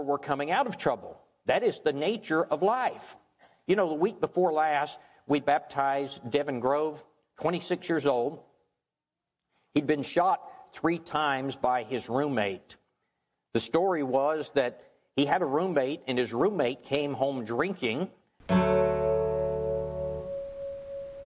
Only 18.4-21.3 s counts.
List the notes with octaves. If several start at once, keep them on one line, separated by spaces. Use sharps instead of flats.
D2 F#3 A3 C#5